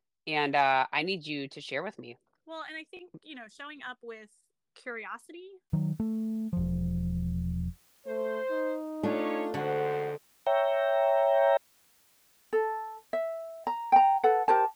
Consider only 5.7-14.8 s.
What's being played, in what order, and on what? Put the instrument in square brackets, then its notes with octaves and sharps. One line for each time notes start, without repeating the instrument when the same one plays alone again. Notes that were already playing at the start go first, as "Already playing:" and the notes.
[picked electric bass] D#3 F#3
A3
E1 F3
[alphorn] A3 [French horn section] C5
[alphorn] D#4
[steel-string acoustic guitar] A3 D4 F4 [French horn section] C#4 C#5
[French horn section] F2 G#2 C5 [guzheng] D3 [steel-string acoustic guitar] F#4 F#5
[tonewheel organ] C#5 E5 G5 A#5
[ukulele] A4
E5
A#5
G5 A#5
A4 B4 F#5
G4 A#4 C5 A5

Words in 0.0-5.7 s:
And uh, i need you to share with me. Well and i think you know showing up with curiosity